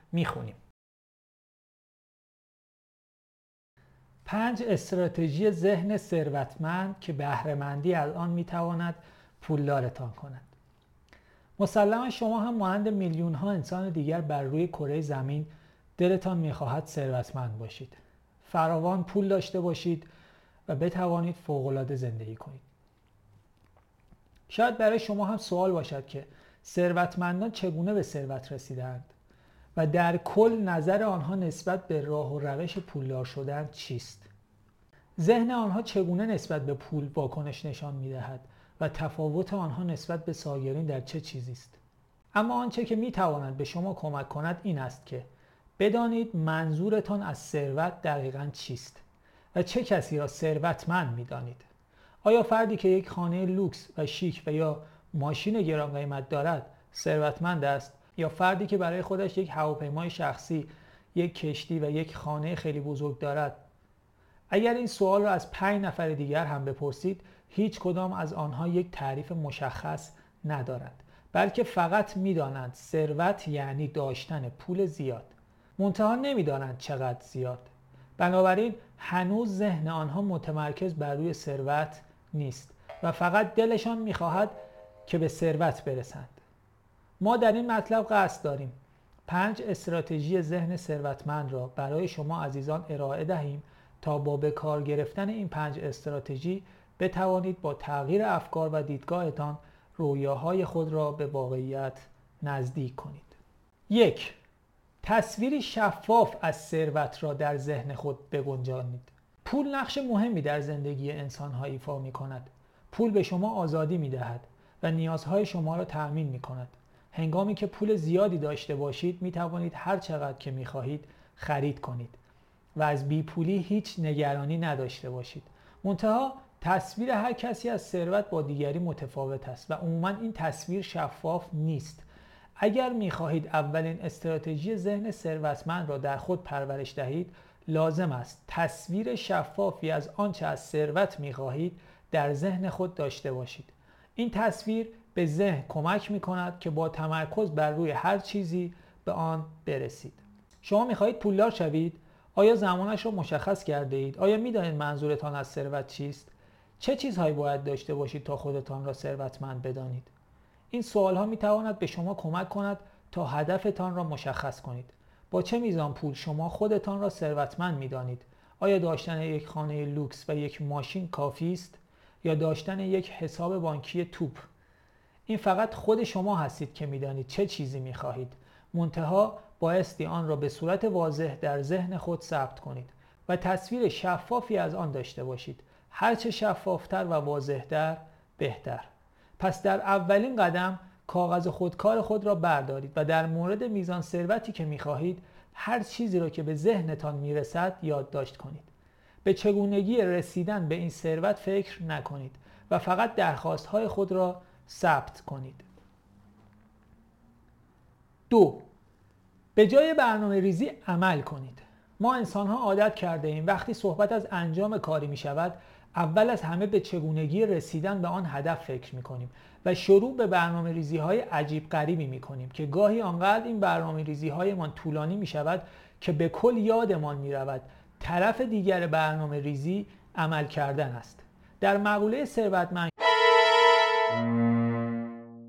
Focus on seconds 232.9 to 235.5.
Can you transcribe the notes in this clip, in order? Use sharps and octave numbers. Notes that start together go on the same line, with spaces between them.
A4 A#4 E5 B5
A#2